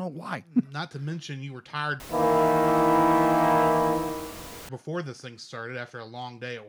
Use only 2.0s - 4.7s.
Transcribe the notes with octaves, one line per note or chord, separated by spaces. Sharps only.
D#3 E3 A#3 E4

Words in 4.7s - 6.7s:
before this thing started after a long day at